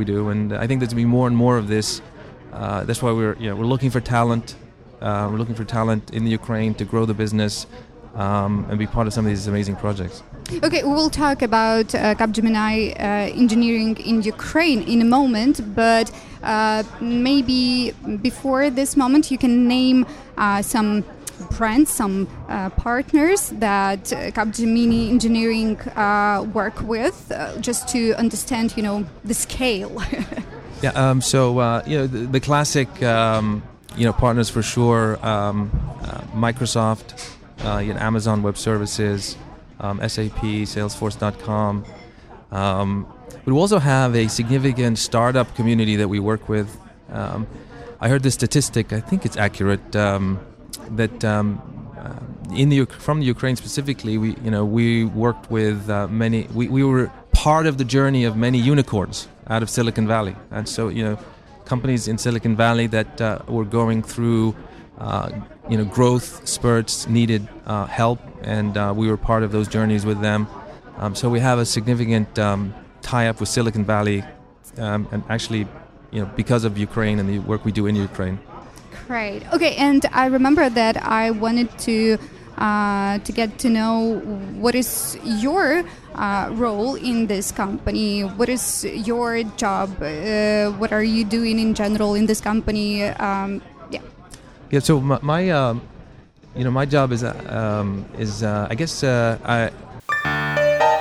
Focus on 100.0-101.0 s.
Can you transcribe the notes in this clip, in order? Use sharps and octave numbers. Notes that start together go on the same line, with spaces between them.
D6 A6
D2
D5
A#4 D#5 G5 A5 A#5